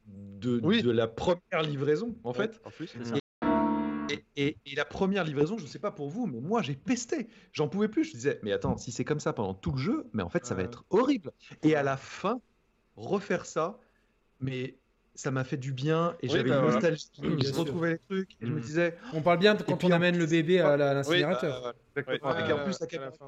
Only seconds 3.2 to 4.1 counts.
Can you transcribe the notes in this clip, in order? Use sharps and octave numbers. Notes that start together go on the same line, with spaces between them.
D2 D3 A#3 E4